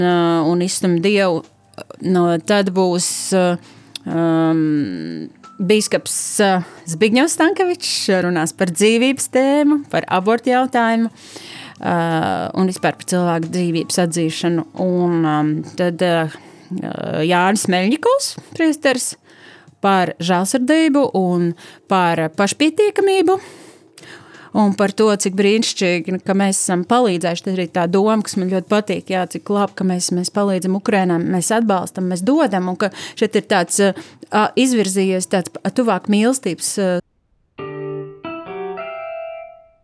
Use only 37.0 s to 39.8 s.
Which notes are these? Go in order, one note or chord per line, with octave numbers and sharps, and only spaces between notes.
D3 G4
E4
F#3 G4
E5 F5 G5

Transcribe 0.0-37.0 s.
uh, un izstam Dievu. No, tad būs uh, um, Bīskaps uh, Zbigņevs Stankevičs runās par dzīvības tēmu, par abortu jautājumu uh, un vispār par cilvēku dzīvības atzīšanu. Un um, tad uh, Jānis Meļņikovs, priesteris, par žēlsirdību un par pašpietiekamību un par to, cik brīnišķīgi, ka mēs esam palīdzējuši. Tas arī tā doma, kas man ļoti patīk, jā, cik labi, ka mēs, mēs palīdzam Ukrainām, mēs atbalstam, mēs dodam, un ka šeit ir tāds uh, izvirzījies tāds tuvāk mīlestības uh,